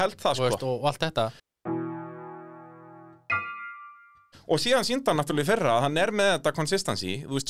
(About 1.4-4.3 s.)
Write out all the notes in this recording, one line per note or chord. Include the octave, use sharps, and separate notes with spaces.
B2 E3
D6 F6 B6 C7 D#7